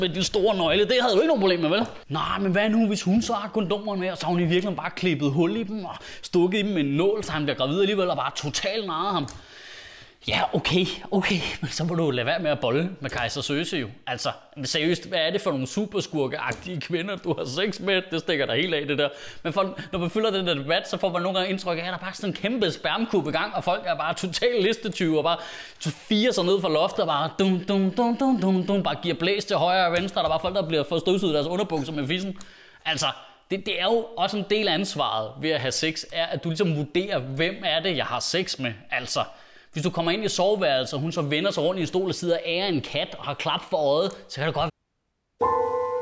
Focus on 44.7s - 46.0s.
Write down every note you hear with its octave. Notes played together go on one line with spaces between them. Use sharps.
A#4 B4 A5 C6